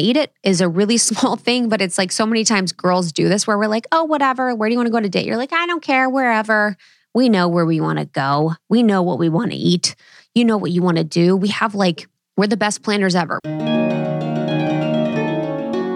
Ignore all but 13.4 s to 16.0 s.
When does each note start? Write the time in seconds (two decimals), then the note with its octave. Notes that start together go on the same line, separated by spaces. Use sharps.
13.44 D#3
13.60 A#3
13.67 G#5
13.74 F#3
13.90 D#3 F#5
14.05 D#3
14.21 A#3 F5
14.35 F#3 F#5
14.48 D#3 G#5
14.59 G5
14.67 D#3 F#5
14.81 A#3 F5
14.94 F#3 E5
15.05 D#5
15.12 D#3 A4
15.28 E4
15.43 C#4
15.58 A#3
15.73 F#3 F#4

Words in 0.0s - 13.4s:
eat it is a really small thing, but it's like so many times girls do this where we're like, oh, whatever. Where do you want to go to date? You're like, I don't care, wherever. We know where we want to go. We know what we want to eat. You know what you want to do. We have like, we're the best planners ever.